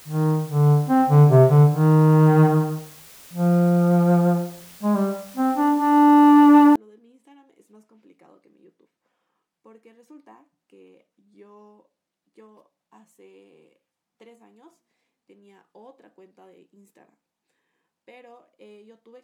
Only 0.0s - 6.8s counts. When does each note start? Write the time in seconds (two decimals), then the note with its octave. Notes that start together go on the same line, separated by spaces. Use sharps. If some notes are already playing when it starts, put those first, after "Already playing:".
0.08 D#3
0.47 D3
0.89 C4
1.09 D3
1.30 C3
1.50 D3
1.70 D#3
3.33 F3
4.83 G#3
4.96 G3
5.37 C4
5.56 D4
5.77 D4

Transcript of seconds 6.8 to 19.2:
lo de mi Instagram es más complicado que mi YouTube. Porque resulta que yo, yo hace tres años tenía otra cuenta de Instagram. Pero eh, yo tuve